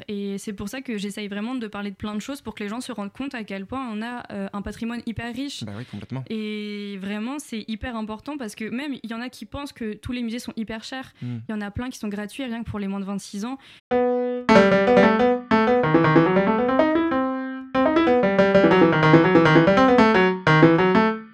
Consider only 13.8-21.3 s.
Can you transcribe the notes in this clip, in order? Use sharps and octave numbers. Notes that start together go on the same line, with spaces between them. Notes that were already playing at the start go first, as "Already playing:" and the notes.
B3
A3
G3
G3
B3
G3
A3
B3
A3
B3
D#3
E3
D#3
E3
F#3
G3
A3
B3
C4
D#4
E4
C4
C4
D#4
E4
B3
G3
G3
G3
E3
F#3
E3
D#3
D#3
E3
F#3
E3
D#3
E3
G3
C4
B3
A3
F#3
D#3
E3
F#3
A3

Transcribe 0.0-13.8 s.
Et c'est pour ça que j'essaye vraiment de parler de plein de choses pour que les gens se rendent compte à quel point on a un patrimoine hyper riche. Bah oui, complètement. Et vraiment, c'est hyper important parce que même il y en a qui pensent que tous les musées sont hyper chers. Il Mm. y en a plein qui sont gratuits rien que pour les moins de 26 ans.